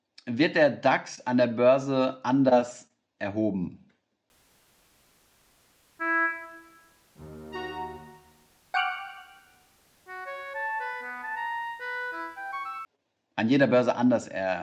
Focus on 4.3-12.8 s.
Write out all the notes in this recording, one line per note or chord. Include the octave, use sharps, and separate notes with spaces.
E4
D#2
F#4 A#5
F#5 G5 C#6 D6 F6 F#6
F#4
C#5
A5
B4
B3
A5
A#5
B4
E4
G5
C#6
E6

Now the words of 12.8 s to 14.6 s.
An jeder Börse anders er,